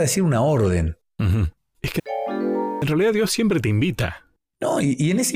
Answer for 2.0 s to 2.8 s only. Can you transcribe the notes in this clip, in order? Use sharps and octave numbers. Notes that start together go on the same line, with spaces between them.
A4 C#5 D5 F5 G5 G#5
G#3 B3 D4 F4 G4 A4
B4
A#5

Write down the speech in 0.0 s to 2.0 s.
decir una orden. Es que